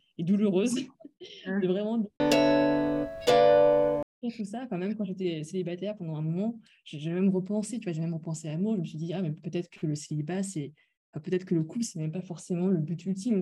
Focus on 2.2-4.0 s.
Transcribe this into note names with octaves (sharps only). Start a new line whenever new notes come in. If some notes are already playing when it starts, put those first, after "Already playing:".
Already playing: D3 F#3 B3 D4
C#5 E5
D3 A#3 D4 B4 D5